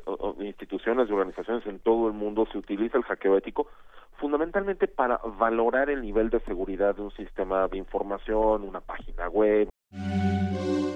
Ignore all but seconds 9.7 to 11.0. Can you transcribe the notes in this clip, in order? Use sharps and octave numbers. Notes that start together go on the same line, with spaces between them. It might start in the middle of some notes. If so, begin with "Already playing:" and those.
F#2 G3 F#5
D4 F#4 C5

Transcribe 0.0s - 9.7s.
instituciones y organizaciones en todo el mundo se utiliza el hackeo ético fundamentalmente para valorar el nivel de seguridad de un sistema de información una página web